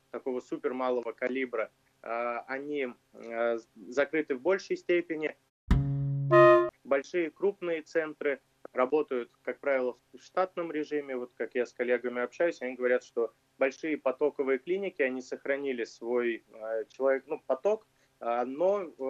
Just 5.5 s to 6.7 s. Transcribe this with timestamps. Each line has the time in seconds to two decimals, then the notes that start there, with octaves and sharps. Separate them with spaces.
5.71 C#3
6.32 F4 D#5